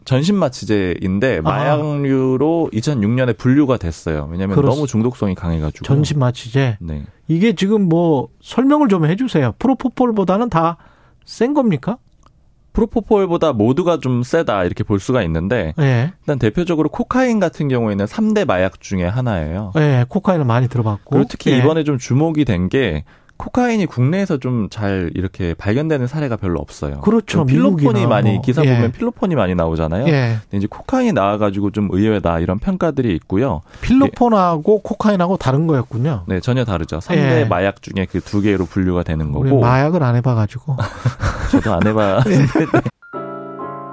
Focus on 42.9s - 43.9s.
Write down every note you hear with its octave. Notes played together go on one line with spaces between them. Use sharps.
F6
C#3 G3 C#4 E4 G#4 E6
C#3 G3 C#4 E4 G#4 C6